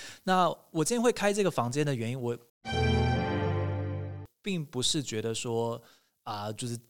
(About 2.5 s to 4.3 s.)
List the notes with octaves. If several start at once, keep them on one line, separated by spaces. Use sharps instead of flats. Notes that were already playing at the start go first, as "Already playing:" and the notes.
E2 B2 A3 G5
G2 D3 F3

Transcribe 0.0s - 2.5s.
那我今天会开这个房间的原因，我